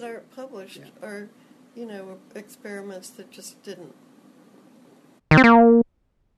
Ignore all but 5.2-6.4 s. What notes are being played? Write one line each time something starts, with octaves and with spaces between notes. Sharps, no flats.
D#3
C4
A#3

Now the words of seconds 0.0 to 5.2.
that aren't published yeah. are, you know, experiments that just didn't